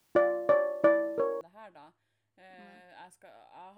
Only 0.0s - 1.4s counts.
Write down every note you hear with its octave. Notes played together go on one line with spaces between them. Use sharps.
F4 D5
C#5 D5
E4 D5
A#4 C#5